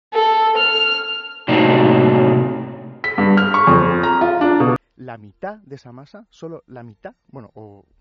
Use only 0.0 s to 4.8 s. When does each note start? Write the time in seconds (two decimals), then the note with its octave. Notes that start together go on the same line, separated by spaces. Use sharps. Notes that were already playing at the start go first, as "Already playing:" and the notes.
0.14 A4
0.58 F6
1.48 A2 C3 F#3 A#3 D4 D#4
3.04 B6
3.18 G2
3.37 F6
3.54 C#6
3.67 F2
4.03 A#5
4.21 F4
4.41 D4
4.60 B2